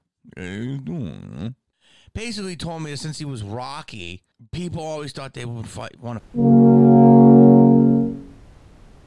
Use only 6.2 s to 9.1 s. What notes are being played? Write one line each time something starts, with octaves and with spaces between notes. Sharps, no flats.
C#3 F#3 A#3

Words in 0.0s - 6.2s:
hey, you doing? Basically told me that since he was Rocky, people always thought they would fight want